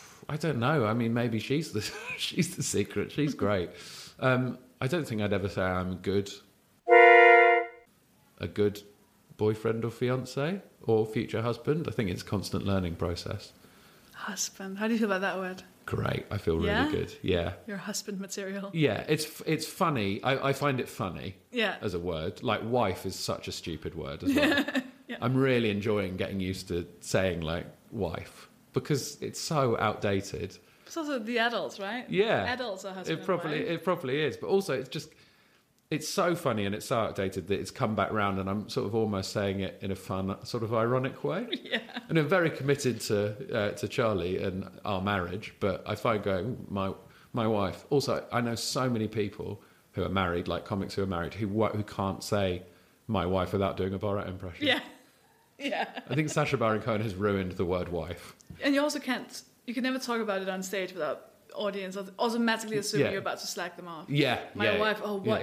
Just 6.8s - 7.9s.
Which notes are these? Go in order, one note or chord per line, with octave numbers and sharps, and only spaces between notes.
F4 A#4 B4 F5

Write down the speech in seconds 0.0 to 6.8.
I don't know. I mean, maybe she's the she's the secret. She's great. Um, I don't think I'd ever say I'm good,